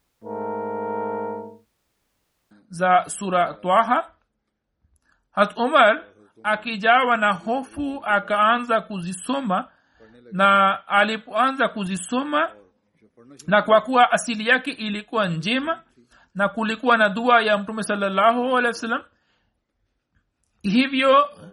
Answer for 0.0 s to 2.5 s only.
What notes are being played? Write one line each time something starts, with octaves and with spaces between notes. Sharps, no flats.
G#2 A3 A#4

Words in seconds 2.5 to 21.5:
za sura twaha. Hat omar akijawa na hofu akaanza kuzisoma na alipoanza kuzisoma na kwa kuwa asili yake ilikuwa njema na kulikuwa na dua ya mtume salllahu alehi wa sallam hivyo